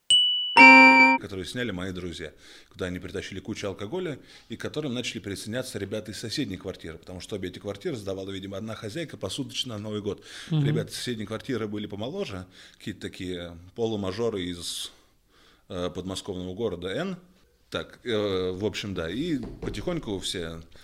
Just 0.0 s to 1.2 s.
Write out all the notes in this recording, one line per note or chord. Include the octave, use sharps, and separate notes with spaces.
F#7
C4 A#5 D7